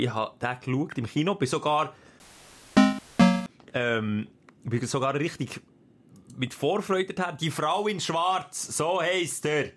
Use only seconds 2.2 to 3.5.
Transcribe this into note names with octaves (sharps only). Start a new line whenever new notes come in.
G#3 C4
F#3 A#3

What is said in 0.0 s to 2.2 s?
Ich habe den geschaut im Kino, bin sogar,